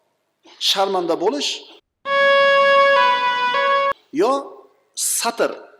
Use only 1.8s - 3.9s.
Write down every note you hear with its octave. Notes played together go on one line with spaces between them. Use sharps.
C#5
B4
C#5